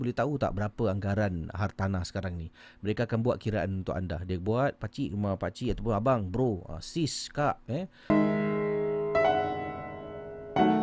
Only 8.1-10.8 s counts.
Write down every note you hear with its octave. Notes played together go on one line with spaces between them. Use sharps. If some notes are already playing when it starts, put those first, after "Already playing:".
Already playing: D#3 G#3 E5
E5
F#5
D#3 F#3 A3 F#5